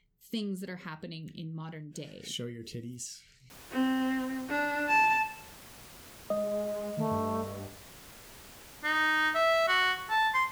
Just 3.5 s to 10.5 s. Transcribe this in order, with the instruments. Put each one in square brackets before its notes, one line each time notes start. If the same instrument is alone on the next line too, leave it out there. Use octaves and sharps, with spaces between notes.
[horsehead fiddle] C4
D4
A5
[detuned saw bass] G#3 [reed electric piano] D#5
[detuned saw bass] D#3 [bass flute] A3
[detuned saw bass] G2
[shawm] D#4
E5
F#4
A5
C6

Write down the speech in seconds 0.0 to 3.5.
things that are happening in modern day Show your titties.